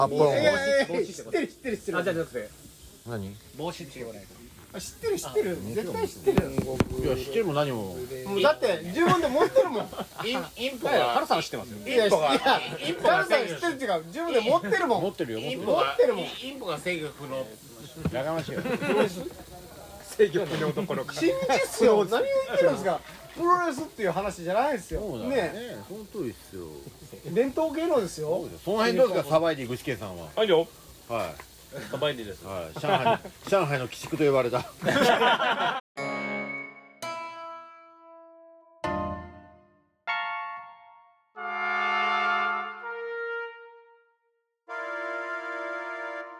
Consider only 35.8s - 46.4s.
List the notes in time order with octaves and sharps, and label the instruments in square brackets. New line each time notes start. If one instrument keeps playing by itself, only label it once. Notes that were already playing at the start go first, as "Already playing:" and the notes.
[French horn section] D2 G#3 [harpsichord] C#3 [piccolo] C#7
[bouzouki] E4
[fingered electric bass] G1 E2 G3 [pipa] D4 F4 D#5
[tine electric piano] F5 A5 A#5 C#6 C#7
[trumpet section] G#3 F#4 A4 F5 D6
A#4
[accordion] E4 F4 A#4 D5 F5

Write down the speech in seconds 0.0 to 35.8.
発いやい砲やいや知ってる知ってる知ってるあじゃなくて何？い帽子って言わないあ知ってる知ってる。絶対知ってる。や知ってるも何も。もうだって自分で持ってるもん。インインポが。原さんは知ってますよ。いやいやインポがインポが知ってるっていうか自分で持ってるもん。持ってるよ持ってるもん。インポが制御不能。やかましいよ。制御不能どころか。真実っすよ。何を言ってるんですか？プロレスっていう話じゃないですよ。そうだよね。ね。その通りっすよ。伝統芸能ですよ。その辺どうですかサバイディ具志堅さんは？はいよ。はい。サバイディです。はい、上海の 上海の鬼畜と呼ばれた。